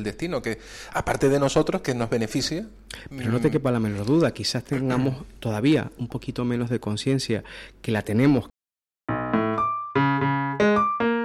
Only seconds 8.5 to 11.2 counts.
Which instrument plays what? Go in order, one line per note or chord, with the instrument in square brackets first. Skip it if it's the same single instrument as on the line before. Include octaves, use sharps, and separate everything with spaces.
[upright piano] B1
A2
D6
C#3
C#3
G#3
D6
A#3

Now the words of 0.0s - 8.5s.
destino, que aparte de nosotros, que nos beneficia. Pero no te quepa la menor duda, quizás tengamos todavía un poquito menos de conciencia, que la tenemos